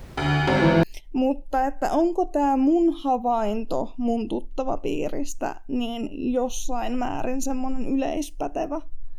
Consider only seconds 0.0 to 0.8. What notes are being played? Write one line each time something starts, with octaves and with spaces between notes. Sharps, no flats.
D2
G#1
E3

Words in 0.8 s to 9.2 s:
Mutta että onko tämä mun havainto mun tuttava piiristä niin jossain määrin semmoinen yleispätevä?